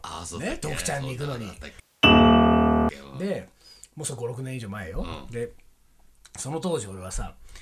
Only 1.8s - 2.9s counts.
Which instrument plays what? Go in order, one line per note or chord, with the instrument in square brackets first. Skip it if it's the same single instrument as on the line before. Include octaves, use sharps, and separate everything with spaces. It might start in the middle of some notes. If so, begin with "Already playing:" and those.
[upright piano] D#1 E7 F#7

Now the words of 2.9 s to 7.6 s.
で、もうそれ5、6年以上前よ。で、その当時俺はさ、